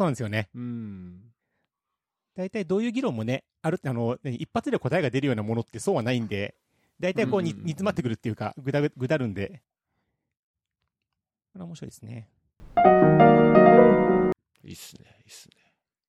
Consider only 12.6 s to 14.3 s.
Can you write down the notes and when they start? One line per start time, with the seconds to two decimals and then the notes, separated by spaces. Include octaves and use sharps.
12.77 F5
12.84 F#3 D#5 F#5
13.02 D#3
13.20 A#3 D5 F5
13.37 A#3
13.55 F#3 D#5
13.66 F5
13.72 A#3
13.77 B4 D#5
13.90 A#3
14.08 F#3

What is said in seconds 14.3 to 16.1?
いいっすね、いいっすね。